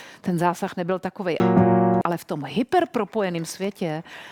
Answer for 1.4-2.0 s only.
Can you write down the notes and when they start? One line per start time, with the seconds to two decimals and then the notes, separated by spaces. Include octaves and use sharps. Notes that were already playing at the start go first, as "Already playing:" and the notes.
Already playing: A#2 F#3 A#3
1.56 A#2 F#3 A#3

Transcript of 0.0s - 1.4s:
ten zásah nebyl takový.